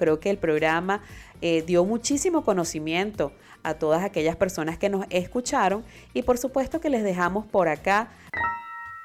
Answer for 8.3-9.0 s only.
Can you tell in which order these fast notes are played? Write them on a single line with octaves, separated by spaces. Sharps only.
B6 A#6 A#5 E6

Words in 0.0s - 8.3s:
Creo que el programa eh, dio muchísimo conocimiento a todas aquellas personas que nos escucharon y por supuesto que les dejamos por acá